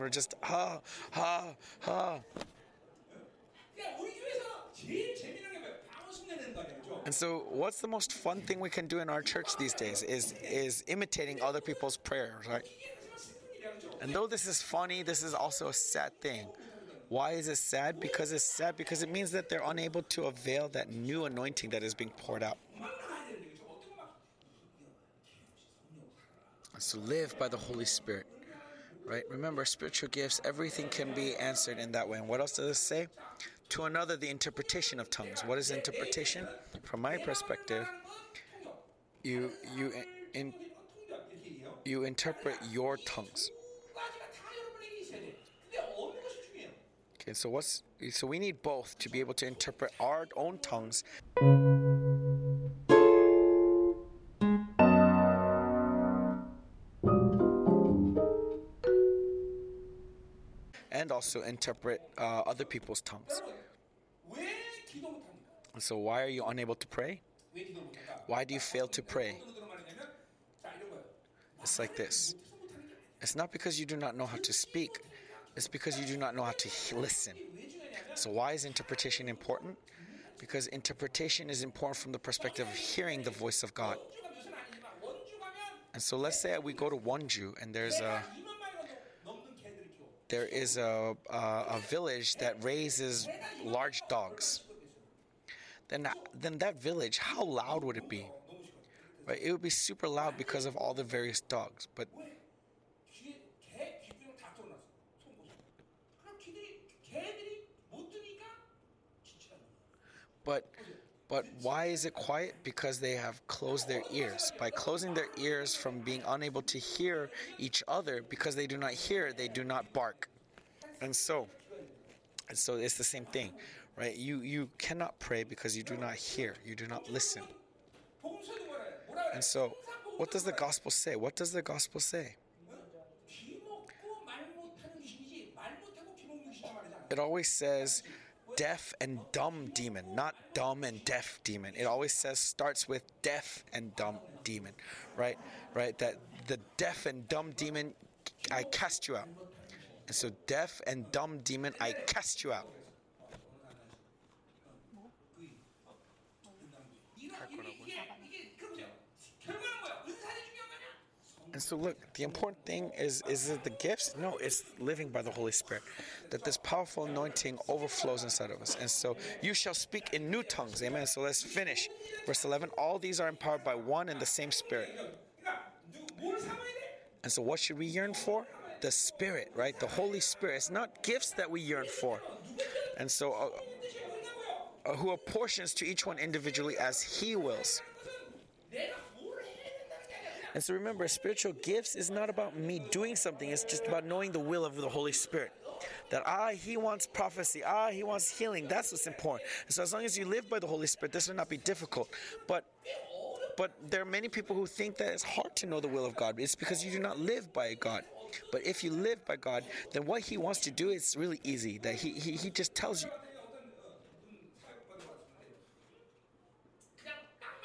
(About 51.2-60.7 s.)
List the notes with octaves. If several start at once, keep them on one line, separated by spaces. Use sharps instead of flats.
C#3 B4
F4 G#4 A4 C#5 D#5
G#3
F#2 B3 D#5 A5 E7
E1 A#1 G3 F#4 D5 D#6
B3 D#4 F4 G4
F3 G#3 C#4 G4 G#4
E2 G2
D#4 G#4 A4 D#5
F#4 B4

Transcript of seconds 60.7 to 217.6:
and also interpret uh, other people's tongues. So why are you unable to pray? Why do you fail to pray? It's like this. It's not because you do not know how to speak, it's because you do not know how to listen. So, why is interpretation important? Because interpretation is important from the perspective of hearing the voice of God. And so, let's say we go to Wonju and there's a there is a, a, a village that raises large dogs. Then, then that village, how loud would it be? Right? It would be super loud because of all the various dogs. But But but why is it quiet? Because they have closed their ears. By closing their ears from being unable to hear each other, because they do not hear, they do not bark. And so, and so it's the same thing, right? You you cannot pray because you do not hear, you do not listen. And so, what does the gospel say? What does the gospel say? It always says deaf and dumb demon, not dumb and deaf demon. It always says starts with deaf and dumb demon, right? Right? That the deaf and dumb demon, I cast you out. And so, deaf and dumb demon, I cast you out. And so, look, the important thing is is it the gifts? No, it's living by the Holy Spirit. That this powerful anointing overflows inside of us. And so, you shall speak in new tongues. Amen. So, let's finish. Verse 11 All these are empowered by one and the same Spirit. And so, what should we yearn for? The Spirit, right? The Holy Spirit. It's not gifts that we yearn for. And so, uh, uh, who apportions to each one individually as He wills. And so, remember, spiritual gifts is not about me doing something, it's just about knowing the will of the Holy Spirit. That, ah, He wants prophecy, ah, He wants healing. That's what's important. And so, as long as you live by the Holy Spirit, this will not be difficult. But but there are many people who think that it's hard to know the will of God. It's because you do not live by God. But if you live by God, then what He wants to do is really easy. That He He, he just tells you.